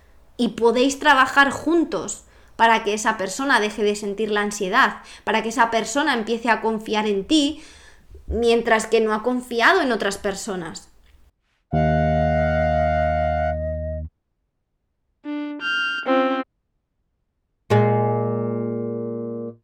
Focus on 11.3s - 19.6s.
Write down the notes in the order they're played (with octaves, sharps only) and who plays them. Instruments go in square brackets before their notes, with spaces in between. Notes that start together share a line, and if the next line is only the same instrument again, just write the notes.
[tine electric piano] D#2 [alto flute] D#5 [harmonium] F5 F#5
[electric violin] D4
F6 G6
[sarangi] C4 [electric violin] C#4 F4
[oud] A#2 G#3